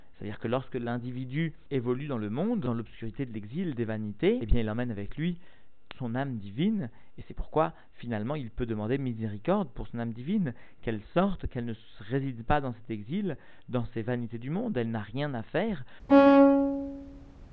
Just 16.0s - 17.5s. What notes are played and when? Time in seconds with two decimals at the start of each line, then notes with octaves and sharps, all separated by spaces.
16.10 C#4